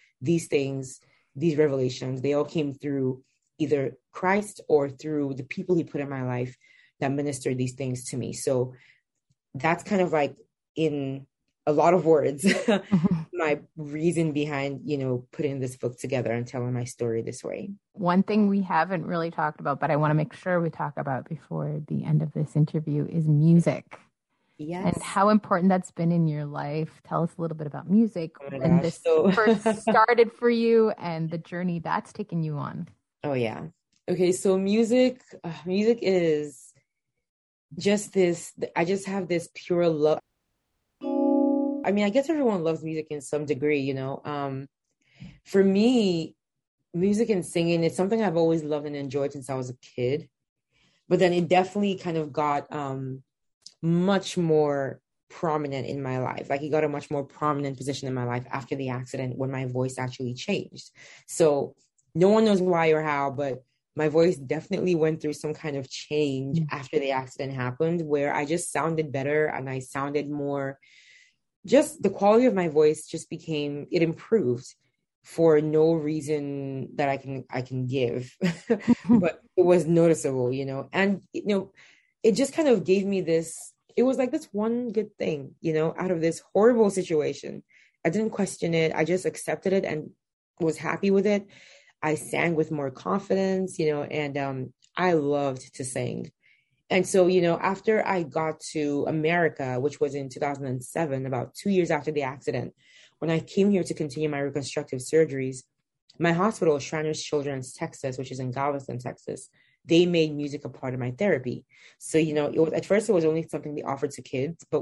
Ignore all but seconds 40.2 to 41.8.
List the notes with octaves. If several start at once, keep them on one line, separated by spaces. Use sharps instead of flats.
C4 D4 F4 C#5 D#5 G#5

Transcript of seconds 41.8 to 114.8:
I mean, I guess everyone loves music in some degree, you know. Um for me, music and singing is something I've always loved and enjoyed since I was a kid. But then it definitely kind of got um much more prominent in my life. Like it got a much more prominent position in my life after the accident when my voice actually changed. So no one knows why or how, but my voice definitely went through some kind of change mm-hmm. after the accident happened where I just sounded better and I sounded more just the quality of my voice just became it improved for no reason that I can I can give but it was noticeable you know? And you know it just kind of gave me this it was like this one good thing you know out of this horrible situation. I didn't question it. I just accepted it and was happy with it I sang with more confidence, you know, and um, I loved to sing. And so, you know, after I got to America, which was in 2007, about two years after the accident, when I came here to continue my reconstructive surgeries, my hospital, Shriners Children's Texas, which is in Galveston, Texas, they made music a part of my therapy. So, you know, was, at first it was only something they offered to kids, but